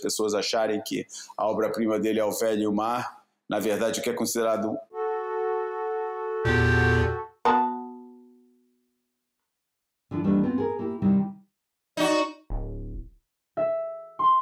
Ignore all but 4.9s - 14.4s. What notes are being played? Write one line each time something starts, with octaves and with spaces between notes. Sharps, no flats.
F#4 A4
E2 A#2 G4
B3 F#4 A5
D3 F3 E4
D#2 E3 G3 A3 D4 B4
B3 C4 F4
G#4 A#4
A#3 E4 G4
C3 D#3 G3 C4 D#4 E4
D#4 F#4 D5
D1
E5
C6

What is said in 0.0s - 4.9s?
pessoas acharem que a obra-prima dele é O Velho e o Mar. Na verdade, o que é considerado